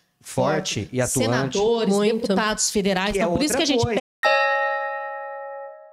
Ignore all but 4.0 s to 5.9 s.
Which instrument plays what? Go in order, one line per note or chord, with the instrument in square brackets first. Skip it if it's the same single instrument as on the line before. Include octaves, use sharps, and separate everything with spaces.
[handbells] C#5 D#5 G#5 E6 A#6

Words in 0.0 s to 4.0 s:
forte e atuante. Senadores, Muito. deputados federais. Que é Então, por isso que a gente coisa.